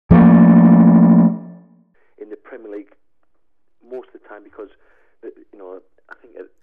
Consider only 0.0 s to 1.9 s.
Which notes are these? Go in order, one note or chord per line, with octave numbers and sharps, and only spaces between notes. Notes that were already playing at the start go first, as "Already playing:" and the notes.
F3 G3 A3 A#3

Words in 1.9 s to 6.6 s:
in the Premier League most of the time because the, you know I think at